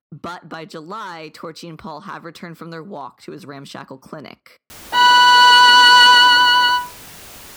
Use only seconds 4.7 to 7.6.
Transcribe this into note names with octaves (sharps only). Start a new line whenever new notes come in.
B5 F#6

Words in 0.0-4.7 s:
But by July, Torchy and Paul have returned from their walk to his ramshackle clinic.